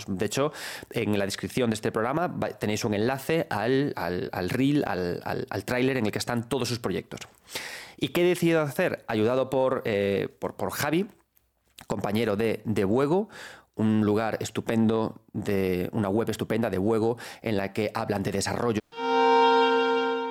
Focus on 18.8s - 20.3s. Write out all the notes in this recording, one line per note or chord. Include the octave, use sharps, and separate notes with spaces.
C4 A#4